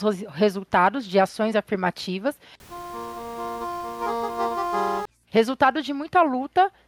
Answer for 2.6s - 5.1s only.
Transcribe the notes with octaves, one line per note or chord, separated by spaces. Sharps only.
F4
A#3
A#3
F4
F4
A#3
A#4
A#3 G#4
G#4
F4
G4
F4
G4
G3 G#4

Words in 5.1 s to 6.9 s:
resultado de muita luta